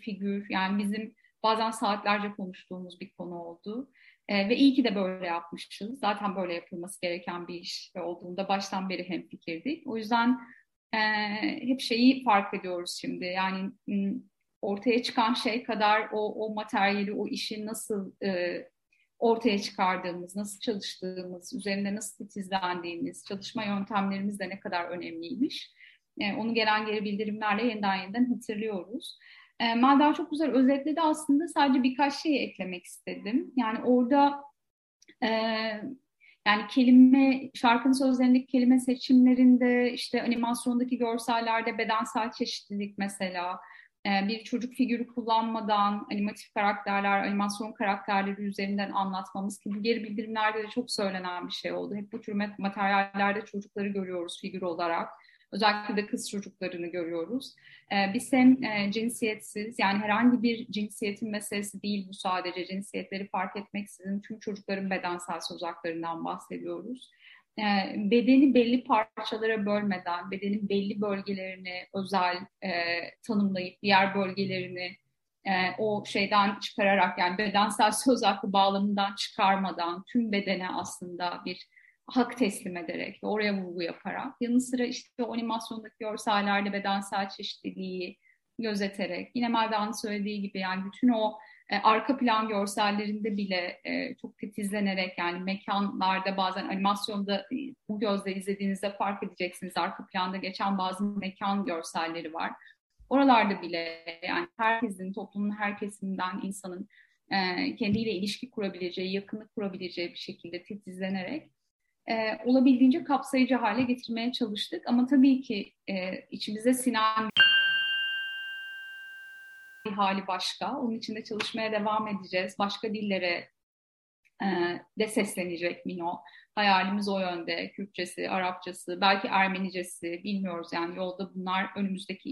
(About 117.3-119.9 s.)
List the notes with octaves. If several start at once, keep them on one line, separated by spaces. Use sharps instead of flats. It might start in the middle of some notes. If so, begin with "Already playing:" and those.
G6 F7 G7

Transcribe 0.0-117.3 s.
figür. Yani bizim bazen saatlerce konuştuğumuz bir konu oldu. E, ve iyi ki de böyle yapmışız. Zaten böyle yapılması gereken bir iş olduğunda baştan beri hemfikirdik. O yüzden e, hep şeyi fark ediyoruz şimdi. Yani ortaya çıkan şey kadar o, o materyali, o işi nasıl e, ortaya çıkardığımız, nasıl çalıştığımız, üzerinde nasıl titizlendiğimiz, çalışma yöntemlerimiz de ne kadar önemliymiş. E, onu gelen geri bildirimlerle yeniden yeniden hatırlıyoruz. E, Melda çok güzel özetledi aslında sadece birkaç şey eklemek istedim. Yani orada e, yani kelime, şarkının sözlerindeki kelime seçimlerinde, işte animasyondaki görsellerde bedensel çeşitlilik mesela, e, bir çocuk figürü kullanmadan animatif karakterler, animasyon karakterleri üzerinden anlatmamız ki bu geri bildirimlerde de çok söylenen bir şey oldu. Hep bu tür materyallerde çocukları görüyoruz figür olarak. Özellikle de kız çocuklarını görüyoruz. E, biz hem e, cinsiyetsiz yani herhangi bir cinsiyetin meselesi değil bu sadece cinsiyetleri fark etmeksizin tüm çocukların bedensel söz haklarından bahsediyoruz. E, bedeni belli parçalara bölmeden, bedenin belli bölgelerini özel e, tanımlayıp diğer bölgelerini e, o şeyden çıkararak yani bedensel söz hakkı bağlamından çıkarmadan tüm bedene aslında bir hak teslim ederek ve oraya vurgu yaparak yanı sıra işte o animasyondaki görsellerde bedensel çeşitliliği gözeterek yine Melda'nın söylediği gibi yani bütün o e, arka plan görsellerinde bile e, çok titizlenerek yani mekanlarda bazen animasyonda e, bu gözle izlediğinizde fark edeceksiniz arka planda geçen bazı mekan görselleri var. Oralarda bile yani herkesin, toplumun her kesiminden insanın e, kendiyle ilişki kurabileceği, yakınlık kurabileceği bir şekilde titizlenerek e, olabildiğince kapsayıcı hale getirmeye çalıştık. Ama tabii ki e, içimize sinen